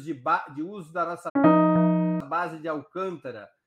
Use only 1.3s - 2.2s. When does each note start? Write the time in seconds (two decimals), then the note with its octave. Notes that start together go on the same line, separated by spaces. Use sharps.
1.35 C#4
1.44 F3 D#4
1.75 F3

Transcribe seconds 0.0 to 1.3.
de, de uso da nossa